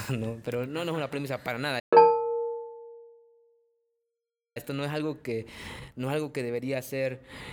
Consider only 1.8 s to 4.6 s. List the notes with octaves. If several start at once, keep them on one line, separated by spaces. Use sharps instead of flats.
A#4 A5